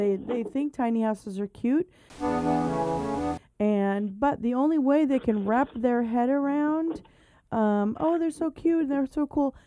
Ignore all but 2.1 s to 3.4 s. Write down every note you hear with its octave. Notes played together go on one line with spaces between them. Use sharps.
E2 B3 D4
E3 B3 D4
C#3 A3 C#4
E2
A3 C#4
E2
B3 D4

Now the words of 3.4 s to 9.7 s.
and but the only way they can wrap their head around, um, oh, they're so cute and they're so cool.